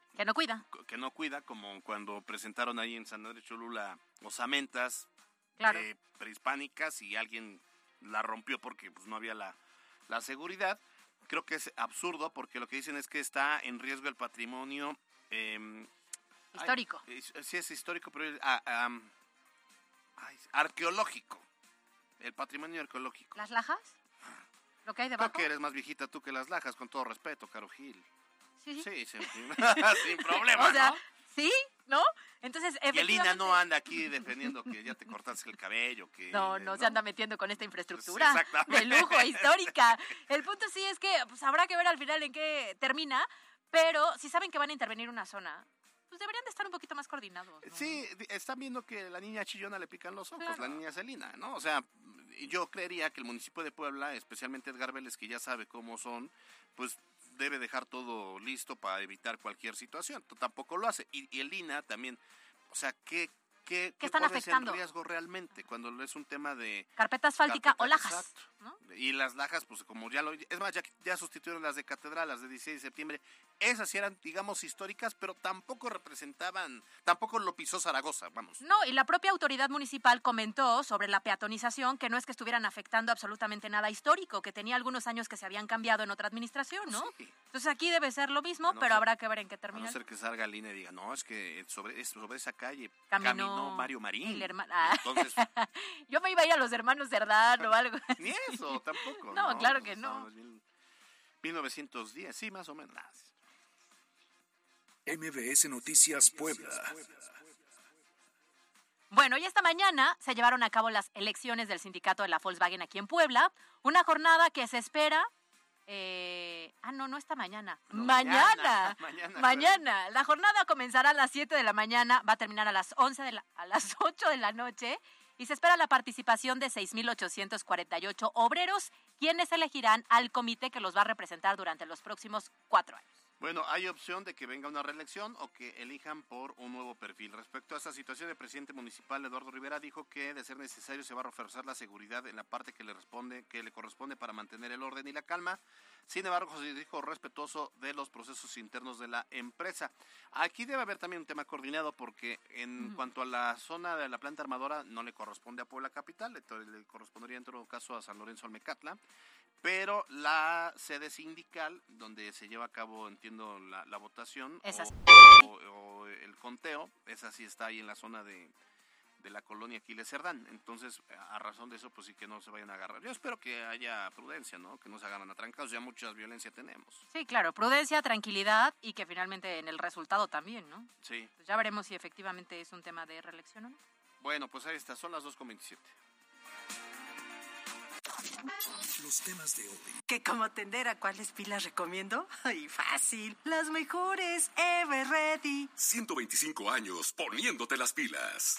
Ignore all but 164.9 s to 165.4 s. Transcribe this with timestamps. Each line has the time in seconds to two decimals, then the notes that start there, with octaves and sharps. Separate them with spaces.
165.07 D6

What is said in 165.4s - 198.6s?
o, el conteo, esa sí está ahí en la zona de, la colonia Aquiles Cerdán. Entonces, a razón de eso, pues sí que no se vayan a agarrar. Yo espero que haya prudencia, ¿no? Que no se hagan atrancados, ya mucha violencia tenemos. Sí, claro, prudencia, tranquilidad y que finalmente en el resultado también, ¿no? Sí. Pues ya veremos si efectivamente es un tema de reelección o no. Bueno, pues ahí está, son las 2.27. Los temas de hoy. ¿Qué como tendera cuáles pilas recomiendo? ¡Ay, fácil! Las mejores, Ever Ready. 125 años poniéndote las pilas.